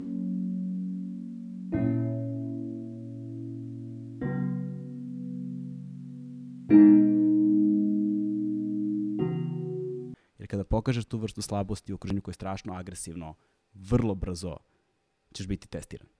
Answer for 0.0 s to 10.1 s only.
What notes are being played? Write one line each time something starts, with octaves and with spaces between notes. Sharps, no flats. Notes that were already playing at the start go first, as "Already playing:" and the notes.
Already playing: F#3 A#3 C#4
A#2 A#3 C#4 E4
C#3 F#3 B3
B2 G#3 B3 D#4
C#3 E3 B3 F#4